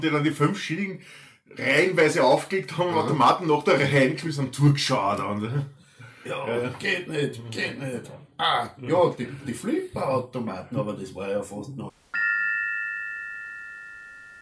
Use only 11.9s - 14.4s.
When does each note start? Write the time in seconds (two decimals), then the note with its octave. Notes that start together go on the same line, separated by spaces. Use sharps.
12.14 F6 A6 A#6 E7